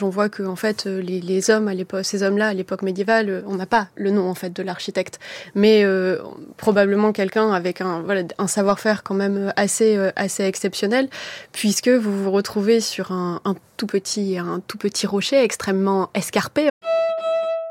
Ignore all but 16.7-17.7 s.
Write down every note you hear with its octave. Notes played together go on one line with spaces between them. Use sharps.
E5
E5